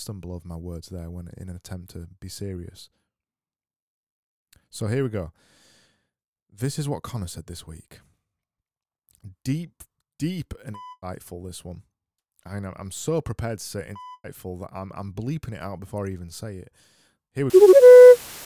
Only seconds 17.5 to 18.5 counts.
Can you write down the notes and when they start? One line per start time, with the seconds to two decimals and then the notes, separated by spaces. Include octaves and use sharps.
17.54 F#4
17.60 G#4
17.67 F#4
17.74 C#5
17.81 B4